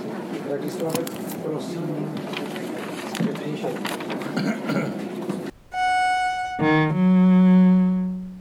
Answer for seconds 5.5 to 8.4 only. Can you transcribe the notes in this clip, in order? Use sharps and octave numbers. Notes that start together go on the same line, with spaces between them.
F#5
D#3
F#3